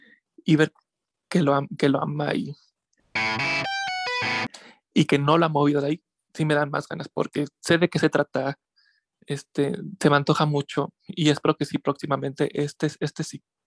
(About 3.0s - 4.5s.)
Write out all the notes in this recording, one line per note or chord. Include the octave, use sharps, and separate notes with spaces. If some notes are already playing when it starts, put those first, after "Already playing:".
A2
C#3 E4
G5
F#5
B4
A2 B3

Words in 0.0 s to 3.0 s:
y ver que lo, que lo ama y,